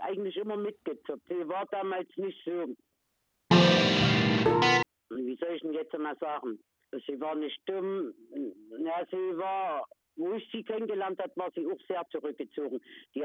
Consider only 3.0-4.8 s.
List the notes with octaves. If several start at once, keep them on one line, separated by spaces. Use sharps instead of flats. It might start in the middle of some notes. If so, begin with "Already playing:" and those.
A2 D#3 F3 G3 B3
B2 D#3 F5
F4 A4 A#4
B3